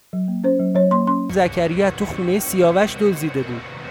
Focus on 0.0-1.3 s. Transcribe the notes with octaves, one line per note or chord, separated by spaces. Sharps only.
F#3
A#3
C#4 C5
F#3
F#3 C#5
A#3 C6
C#4 C6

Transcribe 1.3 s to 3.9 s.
زکریا تو خونه سیاوش دزدیده بود.